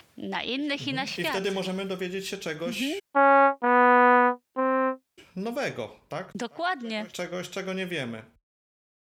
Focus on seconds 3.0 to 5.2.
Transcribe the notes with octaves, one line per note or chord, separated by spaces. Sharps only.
C#4
B3
C4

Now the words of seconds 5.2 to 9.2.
nowego, tak? Dokładnie. Czegoś, czego nie wiemy.